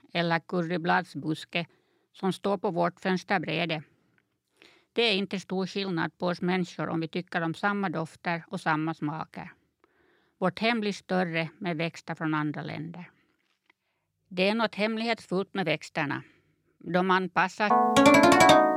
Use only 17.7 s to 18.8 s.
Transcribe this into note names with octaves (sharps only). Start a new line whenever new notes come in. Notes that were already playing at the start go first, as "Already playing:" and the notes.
Already playing: A3 B3
C#4
D4
E4
F4
F#4
E4
D#4